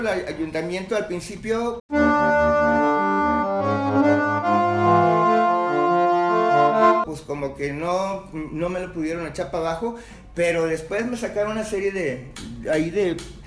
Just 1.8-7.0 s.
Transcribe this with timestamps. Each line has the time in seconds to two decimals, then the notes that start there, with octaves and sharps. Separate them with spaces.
1.92 D#2 D4
2.13 D#2
2.34 D#2
2.54 D#2
2.75 D3
2.97 G3
3.17 D#2
3.38 G3
3.58 G#2 C#4
3.80 G#2
3.93 C#4
4.00 G#2 D4
4.21 G#2
4.42 G#2 F4
4.62 G#2
4.83 E3
5.05 A3
5.25 A3
5.46 F3
5.66 D3
5.88 F3
6.09 F3
6.29 A3
6.51 D3
6.70 A3
6.80 F4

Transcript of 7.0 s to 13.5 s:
pues como que no, no me lo pudieron echar para abajo, pero después me sacaron una serie de, ahí de,